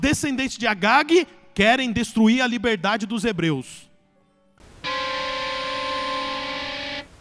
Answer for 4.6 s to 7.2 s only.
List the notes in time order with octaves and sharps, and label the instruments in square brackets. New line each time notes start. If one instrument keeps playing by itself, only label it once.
[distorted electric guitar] C#4 D4 [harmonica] C5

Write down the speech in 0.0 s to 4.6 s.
descendentes de Agag querem destruir a liberdade dos hebreus.